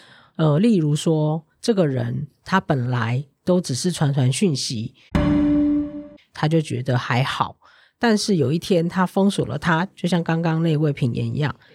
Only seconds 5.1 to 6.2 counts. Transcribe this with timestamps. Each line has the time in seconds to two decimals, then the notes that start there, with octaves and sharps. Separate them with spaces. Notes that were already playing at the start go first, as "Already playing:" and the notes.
5.15 D4